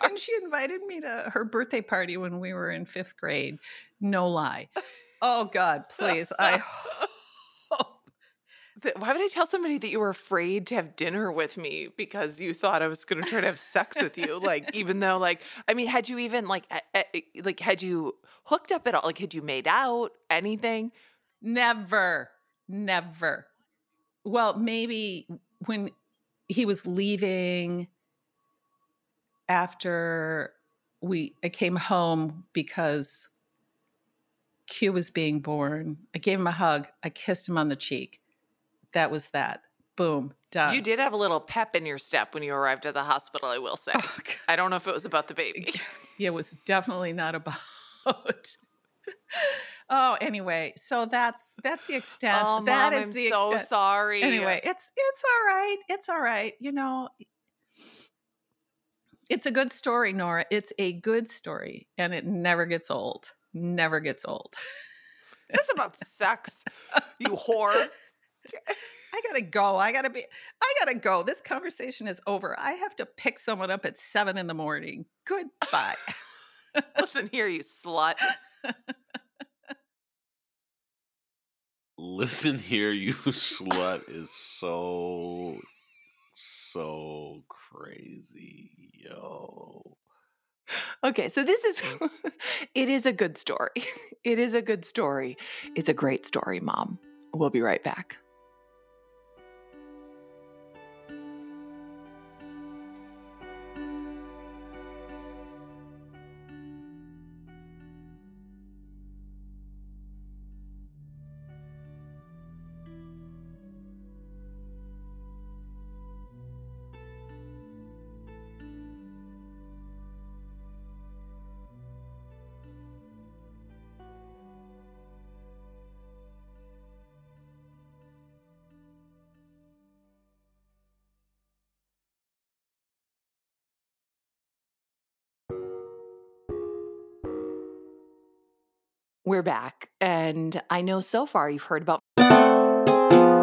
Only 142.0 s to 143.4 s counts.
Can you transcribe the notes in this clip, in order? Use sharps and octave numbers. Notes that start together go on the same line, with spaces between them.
B3 D5 F#5
A3 C4
C4 G#4
F3 B3